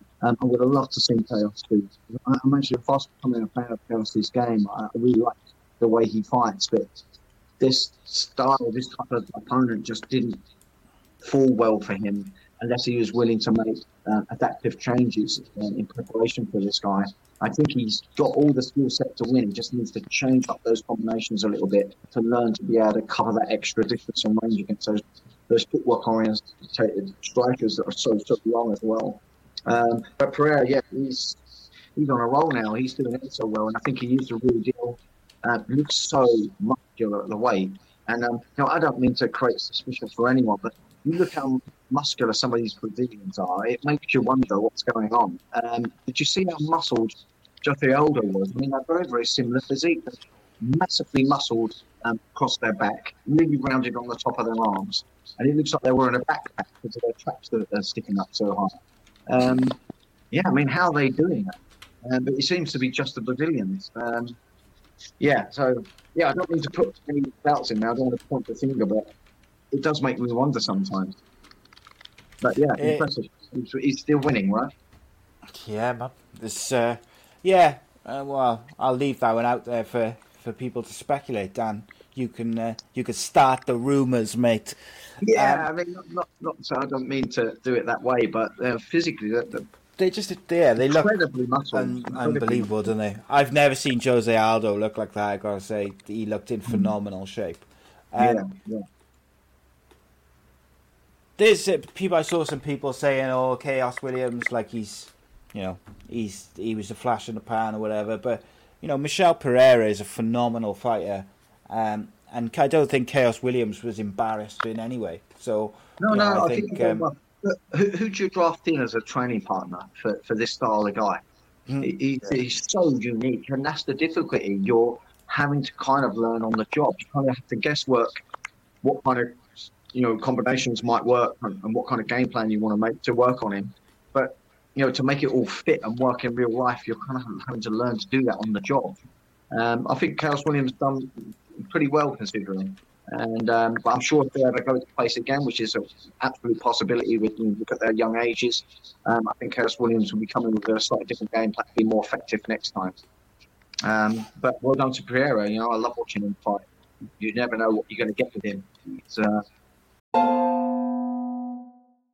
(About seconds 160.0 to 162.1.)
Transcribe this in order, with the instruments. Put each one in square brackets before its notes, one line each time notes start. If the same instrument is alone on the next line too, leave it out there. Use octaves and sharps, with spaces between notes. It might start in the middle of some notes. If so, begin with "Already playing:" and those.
[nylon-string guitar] B3 C5 F5 A5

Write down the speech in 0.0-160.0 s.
Um, I would have loved to see Khaos do. I- I'm actually fast becoming a fan of Khaos this game. I really like the way he fights, but this style, this type of opponent just didn't fall well for him unless he was willing to make uh, adaptive changes uh, in preparation for this guy. I think he's got all the skill set to win. He just needs to change up those combinations a little bit to learn to be able to cover that extra distance and range against those those footwork oriented strikers that are so so long as well. Um, but Pereira, yeah, he's he's on a roll now. He's doing it so well, and I think he is the real deal. Uh, looks so muscular at the weight, and um, know, I don't mean to create suspicion for anyone, but you look how muscular some of these Brazilians are. It makes you wonder what's going on. Um, did you see how muscled Jose Aldo was? I mean, they're very very similar physique. Massively muscled um, across their back, really rounded on the top of their arms, and it looks like they're wearing a backpack because of their traps that are sticking up so high. Um, yeah, I mean, how are they doing that? Um, but it seems to be just the Brazilians. Um, yeah, so yeah, I don't mean to put any doubts in there. I don't want to point the finger, but it does make me wonder sometimes. But yeah, Eh. impressive. He's, he's still winning, right? Yeah, man. This, uh, yeah. Uh, well, I'll leave that one out there for, for people to speculate. Dan, you can uh, you can start the rumours, mate. Yeah, Um, I mean, not, not, not so I don't mean to do it that way, but uh, physically, they're, they're They just yeah, they look incredibly muscled. un- unbelievable, don't they? I've never seen Jose Aldo look like that. I gotta say, he looked in phenomenal shape. Um, Yeah, yeah. there's uh, people. I saw some people saying, "Oh, Khaos Williams, like he's, you know, he's he was a flash in the pan or whatever." But you know, Michel Pereira is a phenomenal fighter, um, and I don't think Khaos Williams was embarrassed in any way. So No, you know, no, I, I, think, think. um, well, who who'd you draft in as a training partner for, for this style of guy? Hmm. He, he's, he's so unique, and that's the difficulty. You're having to kind of learn on the job. You kind of have to guesswork what kind of you know combinations might work and, and what kind of game plan you want to make to work on him. But you know, to make it all fit and work in real life, you're kind of having to learn to do that on the job. Um, I think Khaos Williams done pretty well considering. And um, but I'm sure if they ever go to place again, which is an absolute possibility with look at their young ages, um, I think Khaos Williams will be coming with a slightly different game plan, be more effective next time. Um, but well done to Pereira. You know, I love watching him fight. You never know what you're going to get with him. He's, uh,